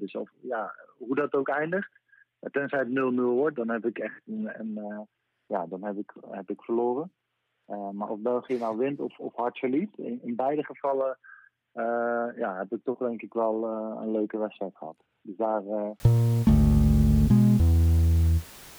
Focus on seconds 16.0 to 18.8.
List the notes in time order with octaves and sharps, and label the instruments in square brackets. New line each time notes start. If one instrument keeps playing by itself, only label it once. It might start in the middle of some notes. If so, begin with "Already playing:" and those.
[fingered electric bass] A#2
G#1 D2 A3
B2 G#3
E2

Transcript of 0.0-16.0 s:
Dus of, ja, hoe dat ook eindigt, tenzij het 0-0 wordt, dan heb ik echt een, een, ja, dan heb ik, heb ik verloren. Maar of België nou wint of, of hard verliest, in, in beide gevallen ja, heb ik toch denk ik wel een leuke wedstrijd gehad. Dus daar,